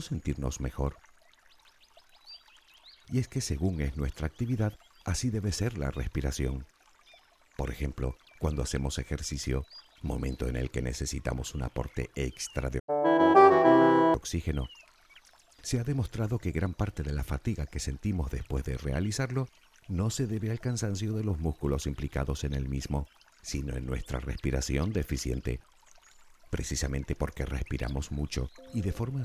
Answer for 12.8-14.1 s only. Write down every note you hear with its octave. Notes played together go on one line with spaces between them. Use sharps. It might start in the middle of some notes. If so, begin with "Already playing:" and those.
D3
E3 E4
F#2 E4
F#2 G4
E3 F#4
C3 E4
E3